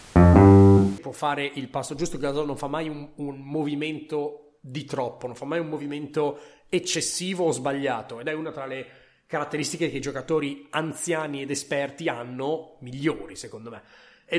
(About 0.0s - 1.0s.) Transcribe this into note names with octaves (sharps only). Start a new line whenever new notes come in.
F2
G2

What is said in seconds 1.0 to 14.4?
può fare il passo giusto. Gasol non fa mai un, un movimento di troppo, non fa mai un movimento eccessivo o sbagliato. Ed è una tra le caratteristiche che i giocatori anziani ed esperti hanno migliori, secondo me e